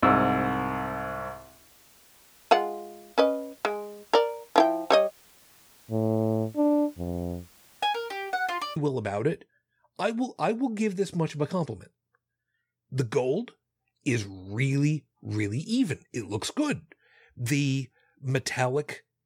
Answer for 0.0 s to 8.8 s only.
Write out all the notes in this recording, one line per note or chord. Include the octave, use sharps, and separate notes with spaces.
C2 G#2 E6
G#3 F4 F#5
C#4 B4 D#5
G#3
A#4 D5
F3 E4 G5
G3 C#5 D#5
A2
D4
F2
G#5
A#4
G4
F#5
F4
D5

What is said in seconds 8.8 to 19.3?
will about it, I will I will give this much of a compliment. The gold is really really even. It looks good. The metallic